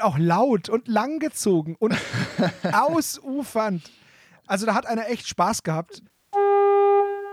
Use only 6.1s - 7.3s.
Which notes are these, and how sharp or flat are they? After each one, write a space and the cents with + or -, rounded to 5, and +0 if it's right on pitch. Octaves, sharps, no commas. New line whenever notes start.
G4 +45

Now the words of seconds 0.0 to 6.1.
auch laut und langgezogen und ausufernd. Also da hat einer echt Spaß gehabt.